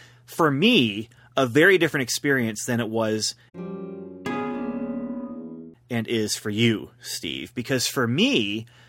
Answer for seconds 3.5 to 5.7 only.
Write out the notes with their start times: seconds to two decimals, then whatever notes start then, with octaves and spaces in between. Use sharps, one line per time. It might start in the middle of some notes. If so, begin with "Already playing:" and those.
3.54 F#2 F3 G3
4.26 B3 C#4 F4 G#4
4.54 D#1 A#3 D4 D#4
5.29 E2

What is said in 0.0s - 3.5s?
for me a very different experience than it was